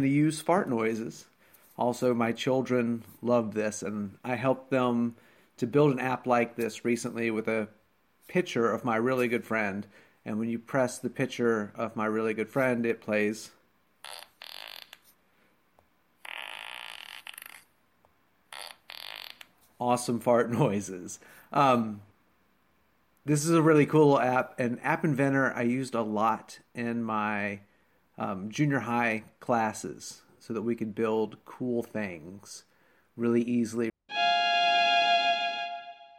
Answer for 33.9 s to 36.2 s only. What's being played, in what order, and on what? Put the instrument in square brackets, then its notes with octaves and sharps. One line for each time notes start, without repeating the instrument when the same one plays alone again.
[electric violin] F5 G#5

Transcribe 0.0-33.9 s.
to use fart noises. Also, my children love this, and I helped them to build an app like this recently with a picture of my really good friend. And when you press the picture of my really good friend, it plays. Awesome fart noises. Um, this is a really cool app, and App Inventor I used a lot in my um, junior high classes so that we could build cool things really easily,